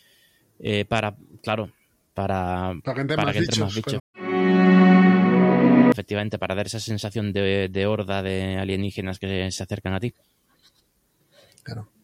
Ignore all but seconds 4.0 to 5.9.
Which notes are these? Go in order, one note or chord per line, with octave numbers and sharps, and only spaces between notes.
A#2 F#3 G#3 C#4 F#4
D#2 C#3 F#3 B3 D#4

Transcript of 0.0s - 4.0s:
Eh, para, claro, para, para que entre más bichos, más bichos, claro.